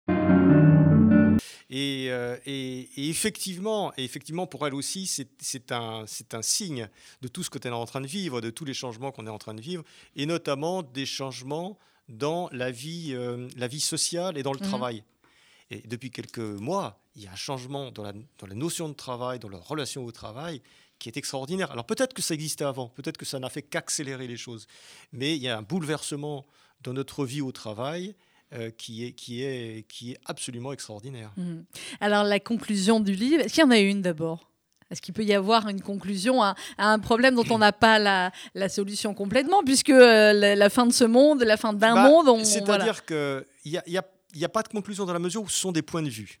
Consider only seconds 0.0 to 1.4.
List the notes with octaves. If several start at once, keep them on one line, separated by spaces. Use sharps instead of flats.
F#2 D#4 F4
F#3 C#4 D#4
D#3 D4
F#2
A3
F#2 D4